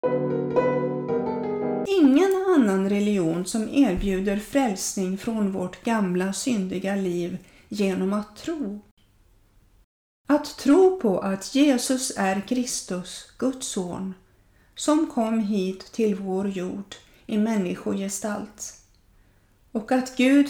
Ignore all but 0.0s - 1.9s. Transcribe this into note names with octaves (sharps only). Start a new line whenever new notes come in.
D3 F#3 B3 B4
A#4
A#4
D3 F#3 B3 B4
D#3 G3 B3 D#4 A#4
A4
G#4
D#3 G3 B3 D#4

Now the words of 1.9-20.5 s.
ingen annan religion som erbjuder frälsning från vårt gamla syndiga liv genom att tro. Att tro på att Jesus är Kristus, Guds son, som kom hit till vår jord i människogestalt och att Gud